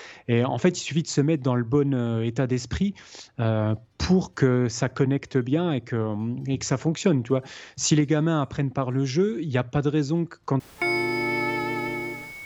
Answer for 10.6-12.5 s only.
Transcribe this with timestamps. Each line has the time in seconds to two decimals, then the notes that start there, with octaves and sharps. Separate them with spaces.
10.82 B2 D#3 D4 F4 A4 C#7